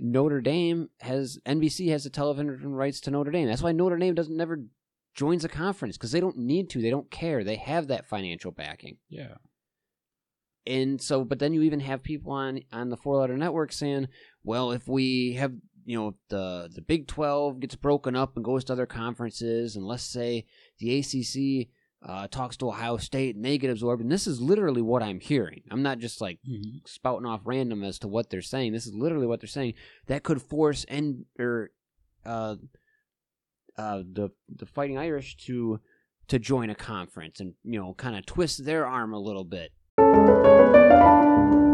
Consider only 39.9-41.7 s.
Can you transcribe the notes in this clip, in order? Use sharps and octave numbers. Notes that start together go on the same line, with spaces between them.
C#4 A4
G#3 A4
C#4 B4
G#3 C#5
B3 B4
B3 D5
D4 F5
B5
D4 A5
D4
C#2
D4